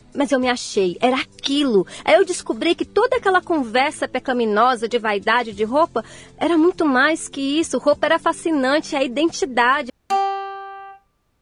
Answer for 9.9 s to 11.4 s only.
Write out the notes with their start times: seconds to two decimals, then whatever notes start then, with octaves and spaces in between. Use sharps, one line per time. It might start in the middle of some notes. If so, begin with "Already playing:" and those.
10.10 G4